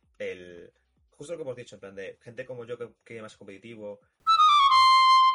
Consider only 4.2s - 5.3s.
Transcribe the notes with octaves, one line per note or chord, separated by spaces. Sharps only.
E6
D#6
D6
C#6
C6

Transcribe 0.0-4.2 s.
el... Justo lo que hemos dicho, en plan de gente como yo que, que más competitivo,